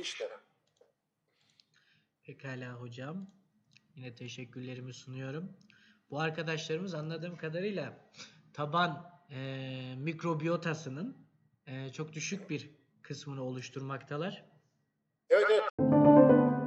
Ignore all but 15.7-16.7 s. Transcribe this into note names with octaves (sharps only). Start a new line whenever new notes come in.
D3 A3 C4 C5
D4 D5
D4 D5
C4 C5
B3 B4